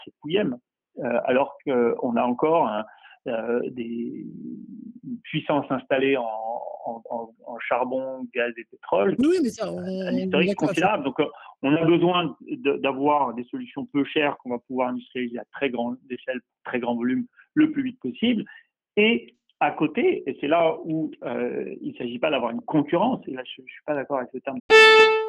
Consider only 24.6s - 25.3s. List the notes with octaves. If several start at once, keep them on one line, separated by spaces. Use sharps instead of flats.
A4